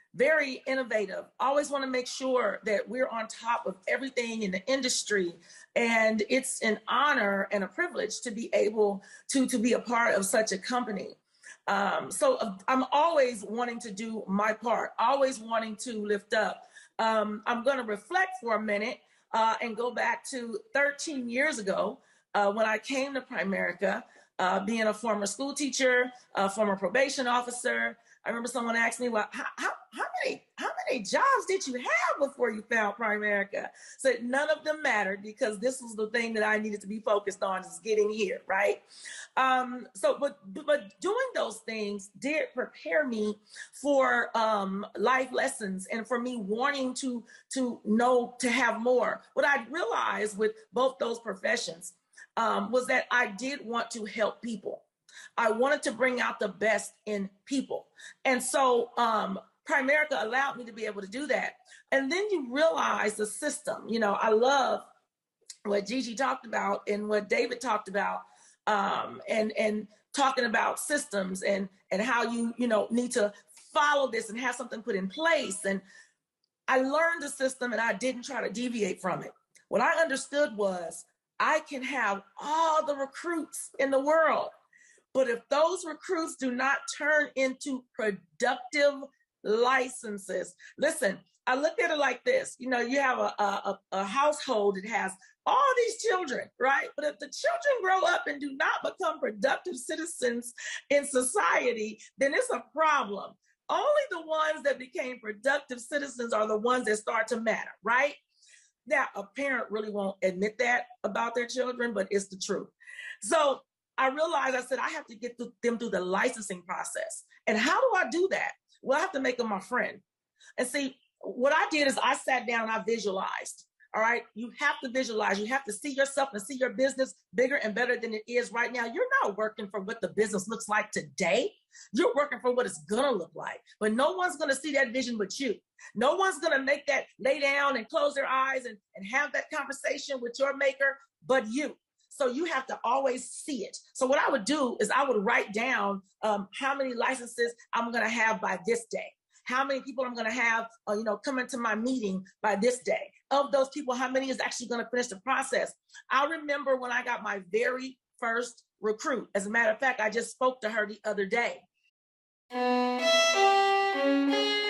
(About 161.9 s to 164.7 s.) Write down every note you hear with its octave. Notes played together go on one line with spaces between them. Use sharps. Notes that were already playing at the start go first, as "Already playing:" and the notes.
B3
E5
G4
C#4
G#4